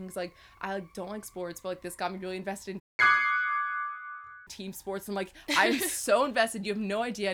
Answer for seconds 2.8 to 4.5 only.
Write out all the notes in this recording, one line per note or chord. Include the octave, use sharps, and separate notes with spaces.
D6 D#6 F#6 G#6 C7 C#7